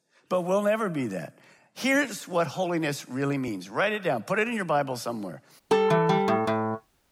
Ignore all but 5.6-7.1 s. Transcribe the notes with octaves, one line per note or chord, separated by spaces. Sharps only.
G3 A4
E3
G3
A2
A2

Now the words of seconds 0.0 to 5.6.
but we'll never be that. Here's what holiness really means. Write it down. Put it in your Bible somewhere.